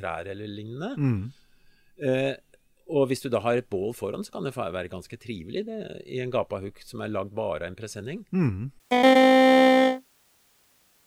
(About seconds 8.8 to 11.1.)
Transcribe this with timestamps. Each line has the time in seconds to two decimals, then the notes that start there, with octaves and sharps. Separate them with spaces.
8.91 B3
9.03 C4
9.15 C4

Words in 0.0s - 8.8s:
trær eller lignende. Eh, og hvis du da har et bål foran, så kan det være ganske trivelig det, i en gapahuk som er lagd bare av en presenning.